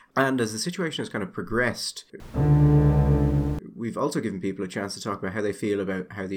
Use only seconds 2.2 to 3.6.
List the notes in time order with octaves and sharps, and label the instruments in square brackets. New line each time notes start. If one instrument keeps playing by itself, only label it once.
[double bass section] C#2 D3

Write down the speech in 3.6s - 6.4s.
we've also given people a chance to talk about how they feel about how the